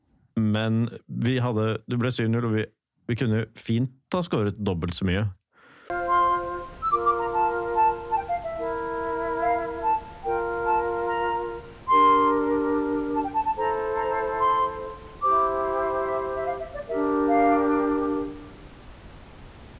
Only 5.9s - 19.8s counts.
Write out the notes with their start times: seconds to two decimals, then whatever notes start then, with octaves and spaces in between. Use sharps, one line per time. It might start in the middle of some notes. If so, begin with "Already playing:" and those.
Already playing: F4 C5
6.08 C6
6.83 E6
6.91 F4 A#4 D6
7.05 D6
7.19 A#5
7.33 A5
7.75 A5
8.10 A5
8.15 G5
8.29 F5
8.44 E5
8.57 E4 A#4
9.41 F5
9.82 A5
10.23 F4 A#4 G5
10.65 A5
11.07 A#5
11.89 D4 G4 A#4 C6
13.14 A5
13.24 G5
13.35 A5
13.45 A5
13.56 E4 A4 C5 A#5
13.97 A#5
14.39 C6
15.22 E4 G4 C5 D6
16.05 E5
16.36 E5
16.46 F5
16.60 E5
16.74 D5
16.88 D4 G4 A#4 E5
17.29 F5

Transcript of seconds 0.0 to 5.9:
men vi hadde Det ble 7-0, og vi, vi kunne fint ha skåret dobbelt så mye.